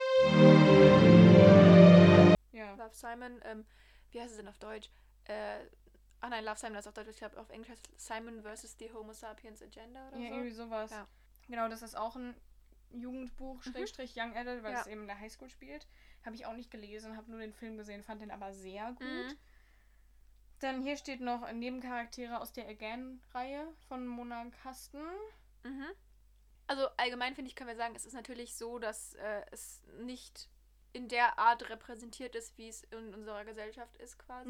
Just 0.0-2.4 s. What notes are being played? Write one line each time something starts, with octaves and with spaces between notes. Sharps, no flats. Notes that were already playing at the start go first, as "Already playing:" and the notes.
Already playing: C5
D#2 D#3 G3
D#2 D3 G3
A2 F3
G2 D3 G3 D5
G2 F3 D#5
G2 D3 F3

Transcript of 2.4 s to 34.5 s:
ja. Love Simon. Ähm, wie heißt es denn auf Deutsch? Äh, ah nein, Love Simon ist auf Deutsch. Ich glaube, auf Englisch heißt es Simon versus the Homo sapiens Agenda oder Ja, so. irgendwie sowas. Ja. Genau, das ist auch ein Jugendbuch, Schrägstrich Young Adult, weil Ja. es eben in der Highschool spielt. Habe ich auch nicht gelesen, habe nur den Film gesehen, fand den aber sehr gut. Mhm. Dann hier steht noch Nebencharaktere aus der Again-Reihe von Mona Kasten. Mhm. Also allgemein finde ich, können wir sagen, es ist natürlich so, dass äh, es nicht in der Art repräsentiert ist, wie es in unserer Gesellschaft ist quasi.